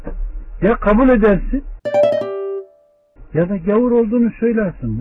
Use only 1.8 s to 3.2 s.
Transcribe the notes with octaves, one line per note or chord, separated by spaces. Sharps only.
D5
G5
E5
D#5
G4